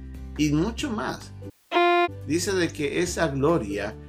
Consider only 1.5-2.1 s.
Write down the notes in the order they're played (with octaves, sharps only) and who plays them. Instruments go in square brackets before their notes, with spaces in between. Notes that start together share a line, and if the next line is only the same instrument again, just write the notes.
[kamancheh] F4